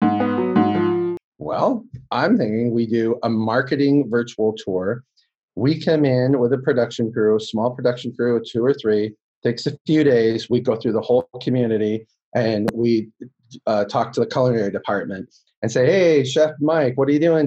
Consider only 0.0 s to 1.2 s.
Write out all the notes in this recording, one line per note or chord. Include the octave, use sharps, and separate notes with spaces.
G#2
B3
F#3
G#2
F3